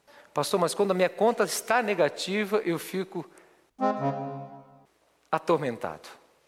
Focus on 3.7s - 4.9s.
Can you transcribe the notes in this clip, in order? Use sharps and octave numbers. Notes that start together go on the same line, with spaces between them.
G#3 C4
C#3